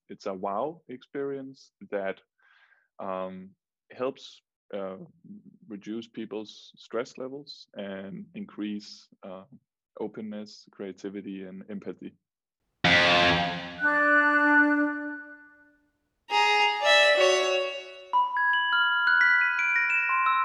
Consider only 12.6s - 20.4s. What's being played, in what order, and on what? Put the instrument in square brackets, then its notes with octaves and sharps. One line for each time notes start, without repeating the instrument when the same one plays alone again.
[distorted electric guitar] F2
[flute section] D4 F#6
[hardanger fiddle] G#4 A#5
D5 E5
F#4 C#5
[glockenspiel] B5
G#6
F#7
F6
F#6
B6
D#7
D7
A#6
E7
C6
E6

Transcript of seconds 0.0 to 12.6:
it's a wow experience that um, helps uh, reduce people's stress levels and increase uh, openness, creativity, and empathy.